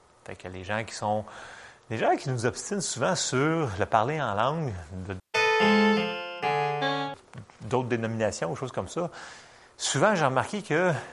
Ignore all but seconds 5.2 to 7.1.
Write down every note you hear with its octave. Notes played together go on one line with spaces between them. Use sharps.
A4 B4 D#5
F3 G#3
F3
D3 G#4
C#4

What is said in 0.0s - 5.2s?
Fait que les gens qui sont les gens qui nous obstinent souvent sur le parler en langue